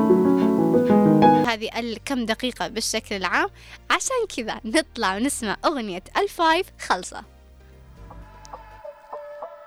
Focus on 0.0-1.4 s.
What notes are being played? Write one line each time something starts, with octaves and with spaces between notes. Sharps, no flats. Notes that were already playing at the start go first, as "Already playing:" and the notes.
Already playing: D#3 A3 C#4 B5
F#3
C#4
A3
E3
B3
G#3
D#3
B3 G#5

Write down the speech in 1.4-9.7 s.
هذه الكم دقيقة بالشكل العام. عشان كذا نطلع ونسمع أغنية الفايف خلصة.